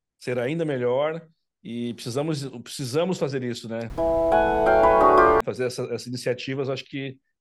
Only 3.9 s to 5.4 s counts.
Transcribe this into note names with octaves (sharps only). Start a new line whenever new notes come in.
E3
A3 F#5 G#5
F#3 F5 G5
B4 C#5
D3 F#4 G#4
F4 G4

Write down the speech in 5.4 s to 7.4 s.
Fazer essa- essas iniciativas, acho que